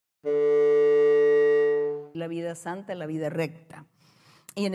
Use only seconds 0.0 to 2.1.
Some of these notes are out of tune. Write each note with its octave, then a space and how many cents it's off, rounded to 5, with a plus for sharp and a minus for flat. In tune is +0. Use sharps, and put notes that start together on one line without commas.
D3 -5